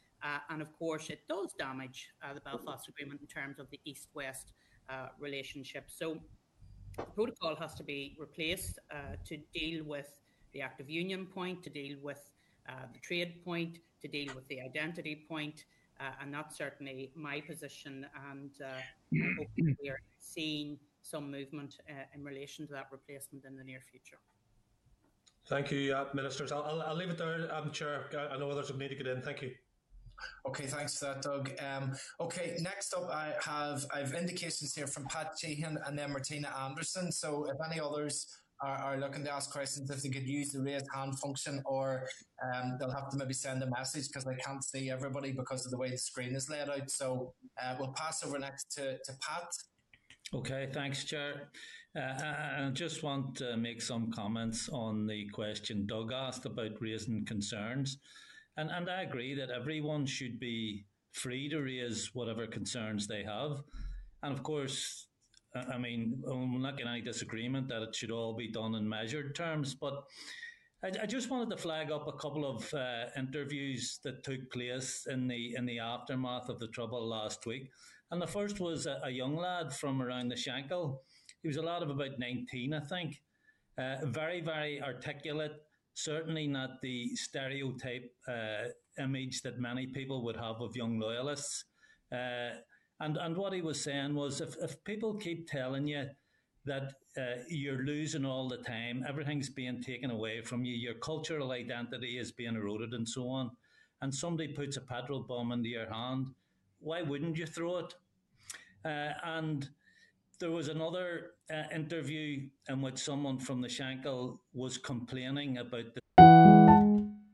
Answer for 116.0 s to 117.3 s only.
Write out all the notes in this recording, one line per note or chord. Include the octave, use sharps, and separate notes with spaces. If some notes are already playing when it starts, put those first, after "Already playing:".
E3 F#5
G#3
A5